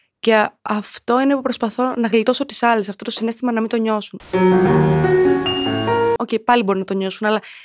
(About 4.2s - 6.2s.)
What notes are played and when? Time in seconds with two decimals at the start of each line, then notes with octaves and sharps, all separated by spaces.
4.33 F#3
4.52 G1
4.65 D#2
5.04 F#4
5.25 C#4
5.46 F7
5.66 A2
5.87 A#4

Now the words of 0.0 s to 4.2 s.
Και α- αυτό είναι που προσπαθώ να γλιτώσω τις άλλες. Αυτό το συναίσθημα να μην το νιώσουν.